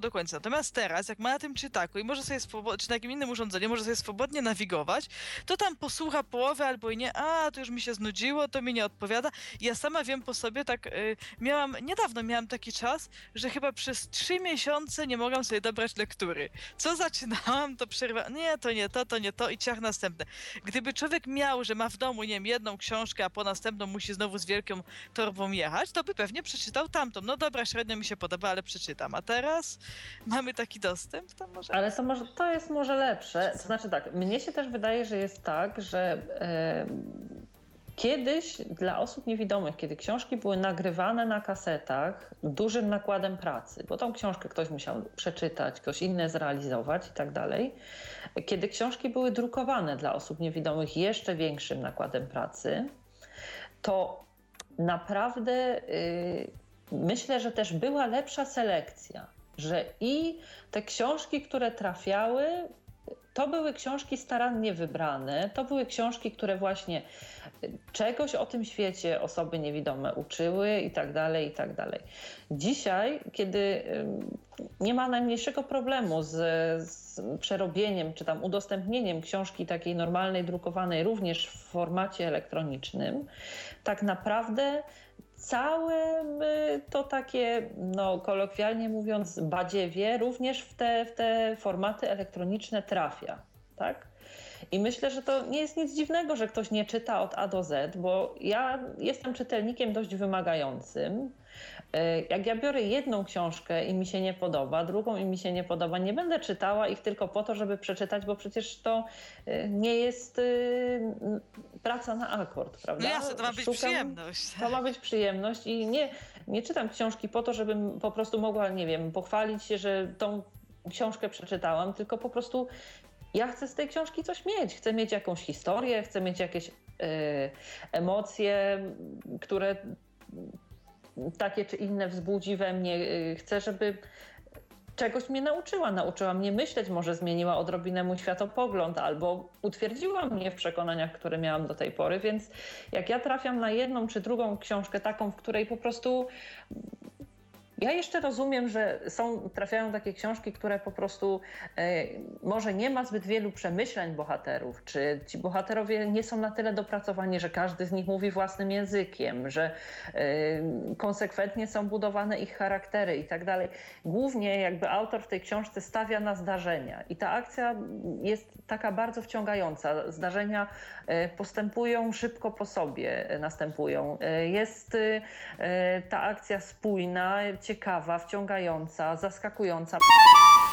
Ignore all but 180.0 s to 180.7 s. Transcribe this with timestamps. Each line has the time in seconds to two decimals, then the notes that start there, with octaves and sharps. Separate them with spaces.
180.01 C#6
180.10 A#5
180.18 A5
180.26 B5
180.35 D6